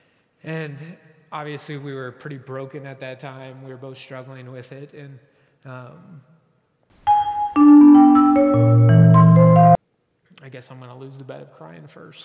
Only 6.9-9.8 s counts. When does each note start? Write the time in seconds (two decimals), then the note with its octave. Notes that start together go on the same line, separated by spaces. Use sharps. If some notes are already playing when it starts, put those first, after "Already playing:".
7.07 G#5
7.56 D4
7.81 B3
7.95 G5
8.15 E6
8.36 C#5
8.54 A#2
8.89 E3
9.14 C6
9.36 C5
9.56 F5